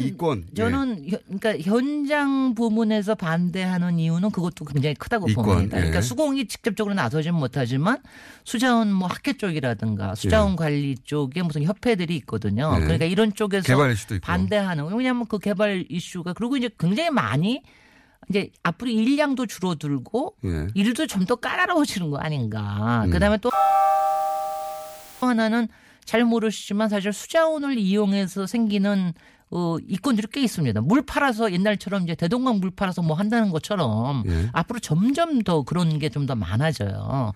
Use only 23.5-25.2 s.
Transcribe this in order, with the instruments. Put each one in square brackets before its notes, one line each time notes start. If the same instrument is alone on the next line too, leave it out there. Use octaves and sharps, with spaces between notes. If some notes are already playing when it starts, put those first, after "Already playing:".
[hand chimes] D#5 G5 D6 E6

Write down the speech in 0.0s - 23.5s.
이권. 예. 저는 혀- 그러니까 현장 부문에서 반대하는 이유는 그것도 굉장히 크다고 이권, 봅니다. 예. 그러니까 수공이 직접적으로 나서지는 못하지만 수자원 뭐 학회 쪽이라든가 수자원 관리 쪽에 무슨 협회들이 있거든요. 예. 그러니까 이런 쪽에서. 반대하는 왜냐하면 그 개발 이슈가 그리고 이제 굉장히 많이 이제 앞으로 일량도 줄어들고 예. 일도 좀더 까다로워지는 거 아닌가. 음. 그다음에 또